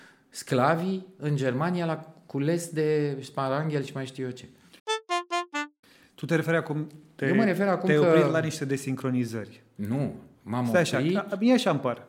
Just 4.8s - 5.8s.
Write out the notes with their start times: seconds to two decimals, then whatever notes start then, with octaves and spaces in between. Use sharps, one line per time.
4.88 A4
5.10 F4
5.32 F4
5.54 D4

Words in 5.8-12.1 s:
Tu te referi acum, te, Eu mă refer acum te-ai că- oprit la niște desincronizări. Nu, m-am Stai așa, oprit. ca- mie așa îmi par.